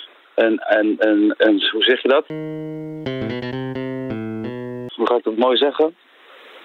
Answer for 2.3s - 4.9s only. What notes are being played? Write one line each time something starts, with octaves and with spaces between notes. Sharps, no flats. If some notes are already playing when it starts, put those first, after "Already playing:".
Already playing: D#3
C3
A2
B2
B2
C3
C3
A2
B2